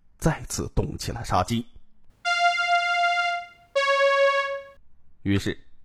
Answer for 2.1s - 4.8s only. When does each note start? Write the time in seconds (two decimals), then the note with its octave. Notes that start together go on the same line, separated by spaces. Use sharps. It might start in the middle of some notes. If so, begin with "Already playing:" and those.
2.25 F5
3.75 C#5